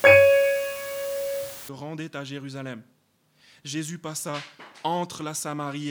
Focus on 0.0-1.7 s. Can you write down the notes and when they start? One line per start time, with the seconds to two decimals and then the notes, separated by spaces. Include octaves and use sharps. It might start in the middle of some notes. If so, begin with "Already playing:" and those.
0.04 C#5 G#6 C#7 D#7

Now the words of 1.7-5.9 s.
rendait à Jérusalem? Jésus passa entre la Samarie